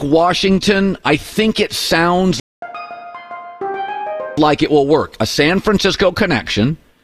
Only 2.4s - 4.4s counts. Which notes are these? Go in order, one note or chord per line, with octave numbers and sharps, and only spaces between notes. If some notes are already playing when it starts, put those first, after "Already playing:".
F5
D#6
F5
C6
F5
G4
G5
G#5
D#5
C5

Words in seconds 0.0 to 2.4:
Washington, I think it sounds